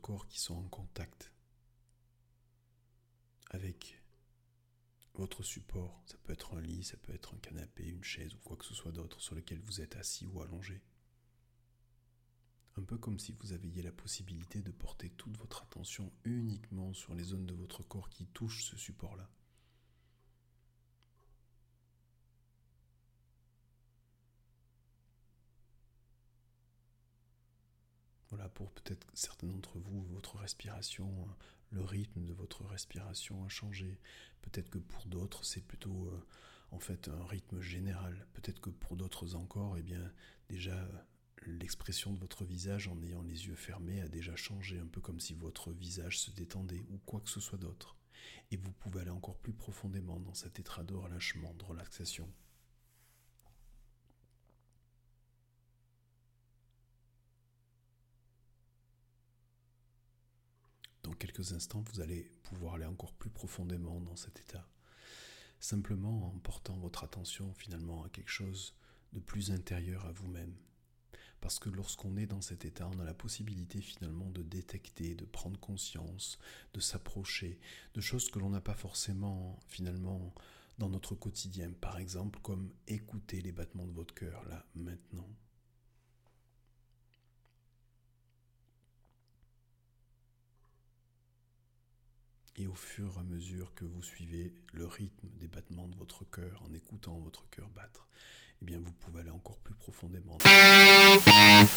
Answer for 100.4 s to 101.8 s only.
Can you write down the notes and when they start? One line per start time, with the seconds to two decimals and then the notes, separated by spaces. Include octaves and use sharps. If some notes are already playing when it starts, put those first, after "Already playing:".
100.46 G3
101.27 G#2 A#5